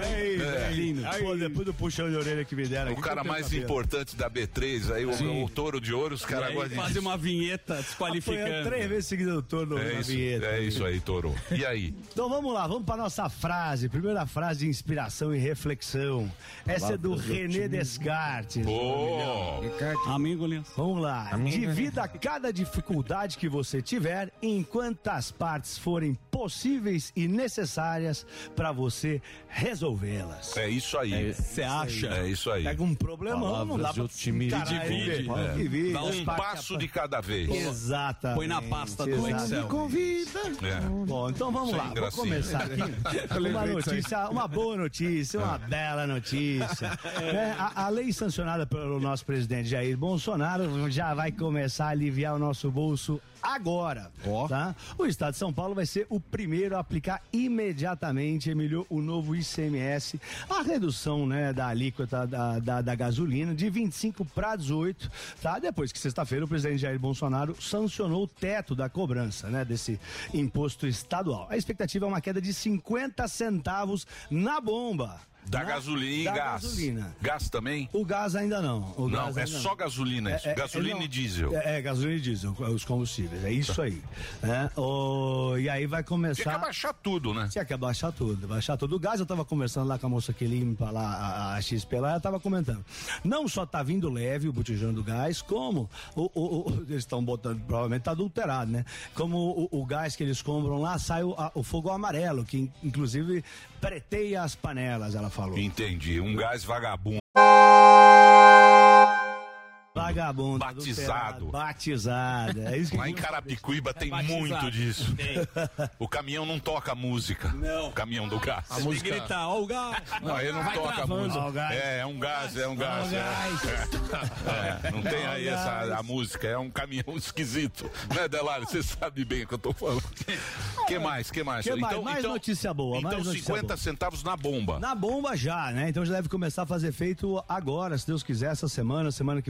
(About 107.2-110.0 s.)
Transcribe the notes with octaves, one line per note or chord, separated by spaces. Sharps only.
G#3 C5 G5 C6